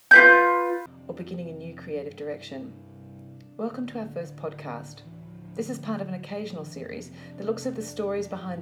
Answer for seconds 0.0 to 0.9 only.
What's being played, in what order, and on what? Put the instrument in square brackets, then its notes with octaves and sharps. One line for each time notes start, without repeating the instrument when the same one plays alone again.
[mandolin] F4 B4 G6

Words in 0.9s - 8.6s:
or beginning a new creative direction. Welcome to our first podcast. This is part of an occasional series that looks at the stories behind